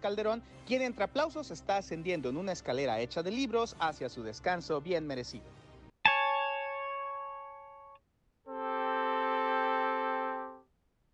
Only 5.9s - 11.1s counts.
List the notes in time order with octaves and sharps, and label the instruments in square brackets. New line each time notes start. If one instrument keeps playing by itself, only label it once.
[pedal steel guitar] C#5 G#5 A5
[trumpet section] C4 G4 A4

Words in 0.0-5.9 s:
Calderón, quien entre aplausos está ascendiendo en una escalera hecha de libros hacia su descanso bien merecido.